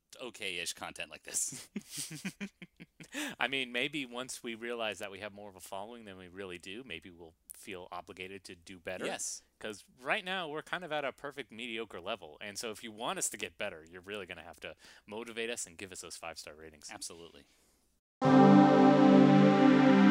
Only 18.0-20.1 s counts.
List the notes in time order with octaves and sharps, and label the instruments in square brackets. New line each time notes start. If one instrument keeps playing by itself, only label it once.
[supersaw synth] D3 G3 C4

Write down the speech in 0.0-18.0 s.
okay-ish content like this. I mean, maybe once we realize that we have more of a following than we really do, maybe we'll feel obligated to do better. Yes. Because right now we're kind of at a perfect mediocre level, and so if you want us to get better, you're really going to have to motivate us and give us those five star ratings. Absolutely.